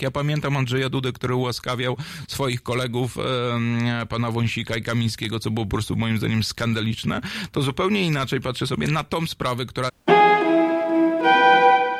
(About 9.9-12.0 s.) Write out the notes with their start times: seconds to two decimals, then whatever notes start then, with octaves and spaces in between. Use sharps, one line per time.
10.08 G#4
10.44 E4
10.92 E4
11.23 B4 G5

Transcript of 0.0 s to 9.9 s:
ja pamiętam Andrzeja Dudę, który ułaskawiał swoich kolegów, pana Wąsika i Kamińskiego, co było po prostu moim zdaniem skandaliczne, to zupełnie inaczej patrzę sobie na tą sprawę, która